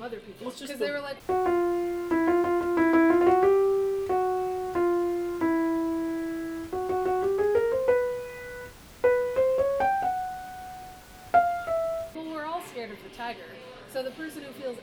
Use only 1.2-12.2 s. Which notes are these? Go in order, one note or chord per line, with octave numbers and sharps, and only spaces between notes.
F#4
F4
E4
F4
F4
F4
E4
E4
F4
F4
F#4
G4
F#4
F4
E4
F#4
F#4
F#4
G4
G#4
A#4
C5
B4
B4
C5
C#5
G5
F#5
F5
E5